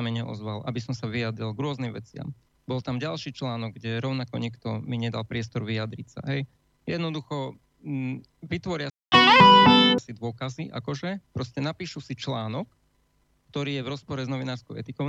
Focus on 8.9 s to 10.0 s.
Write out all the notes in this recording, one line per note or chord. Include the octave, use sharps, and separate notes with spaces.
B3 F#4
C5
G3 B4
B3 A4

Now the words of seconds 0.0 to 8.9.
mi neozval, aby som sa vyjadril k rôznym veciam. Bol tam ďalší článok, kde rovnako nikto mi nedal priestor vyjadriť sa. Hej. Jednoducho m, vytvoria